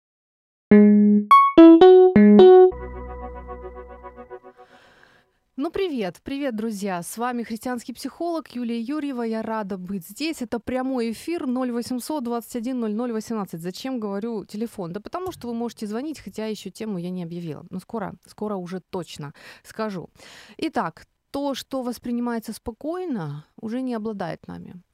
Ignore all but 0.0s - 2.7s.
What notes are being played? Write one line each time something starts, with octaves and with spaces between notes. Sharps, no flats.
G#3
C#6
E4
F#4
G#3
F#4